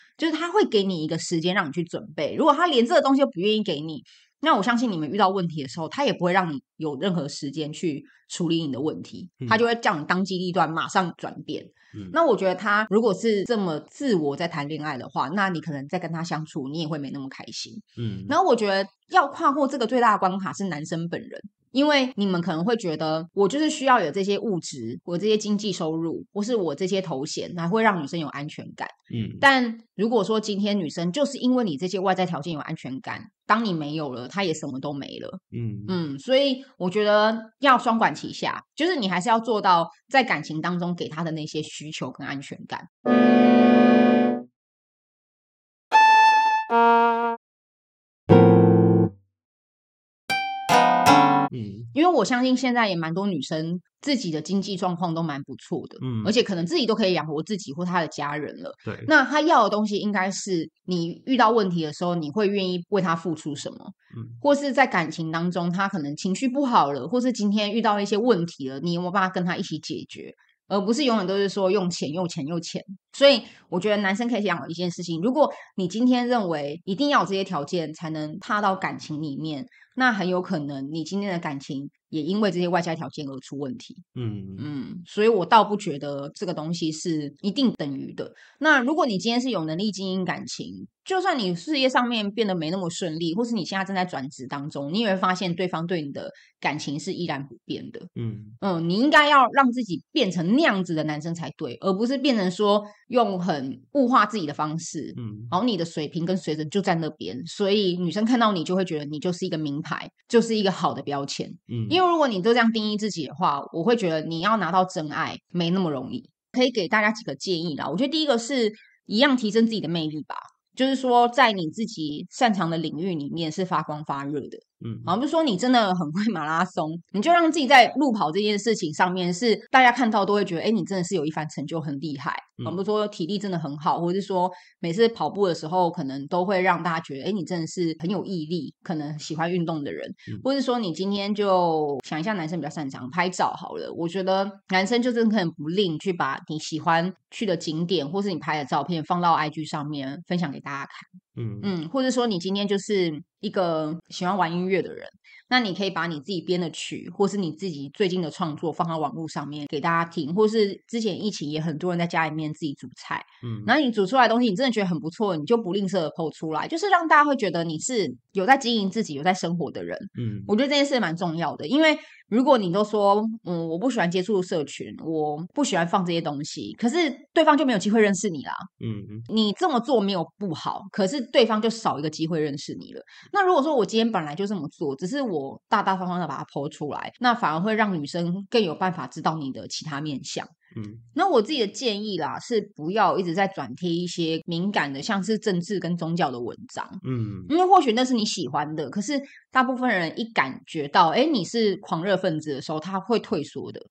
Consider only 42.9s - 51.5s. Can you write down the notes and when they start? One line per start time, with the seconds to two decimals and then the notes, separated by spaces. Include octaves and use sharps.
43.06 B2 D3 F3 A3 B3
45.92 A5
46.71 A#3
48.29 A2 F3 B3 C4 A#4
50.30 G5
50.69 F3 G#3 B3 D#4
51.06 D3 G3 C#4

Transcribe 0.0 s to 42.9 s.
就是他会给你一个时间让你去准备。如果他连这个东西都不愿意给你，那我相信你们遇到问题的时候，他也不会让你有任何时间去处理你的问题，他就会叫你当机立断，马上转变。嗯，那我觉得他如果是这么自我在谈恋爱的话，那你可能在跟他相处，你也会没那么开心。嗯，然后我觉得要跨过这个最大的关卡是男生本人。因为你们可能会觉得，我就是需要有这些物质，我这些经济收入，或是我这些头衔，才会让女生有安全感。嗯，但如果说今天女生就是因为你这些外在条件有安全感，当你没有了，他也什么都没了。嗯嗯，所以我觉得要双管齐下，就是你还是要做到在感情当中给他的那些需求跟安全感。